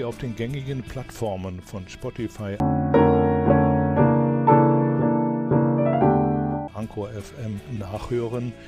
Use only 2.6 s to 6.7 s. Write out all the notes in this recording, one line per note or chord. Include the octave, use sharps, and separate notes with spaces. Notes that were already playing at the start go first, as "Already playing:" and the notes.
Already playing: F2 D3 A3 C#4
F2 D3 A3 C#4 A#4 A#5
F2 D3 A3 C#4
C#3 E3 A#3 D4
C#3 E3 A#3 D4 A4 A5
C#3 E3 A#3 D4
C#3 E3 A#3 D4
D5
E5
F5
E2 D3 A3 D4 G4 G5
D4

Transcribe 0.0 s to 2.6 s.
auf den gängigen Plattformen von Spotify,